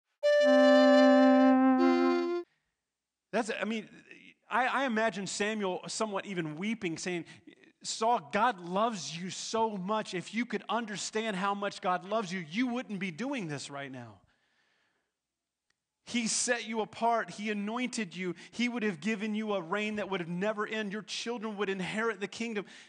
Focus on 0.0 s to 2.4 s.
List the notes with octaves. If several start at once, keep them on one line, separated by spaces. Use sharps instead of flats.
D5
C4
F4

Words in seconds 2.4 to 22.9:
That's, I mean, I, I imagine Samuel somewhat even weeping, saying, Saul, God loves you so much. If you could understand how much God loves you, you wouldn't be doing this right now. He set you apart. He anointed you. He would have given you a reign that would have never end. Your children would inherit the kingdom.